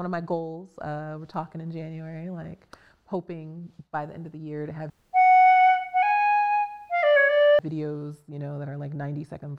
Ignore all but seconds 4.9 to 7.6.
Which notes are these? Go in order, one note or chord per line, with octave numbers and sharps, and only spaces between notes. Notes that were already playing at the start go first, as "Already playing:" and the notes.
F#5
F#5
G#5
F5
D5
C#5
D5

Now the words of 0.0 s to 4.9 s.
of my goals. Uh, we're talking in January, like hoping by the end of the year to have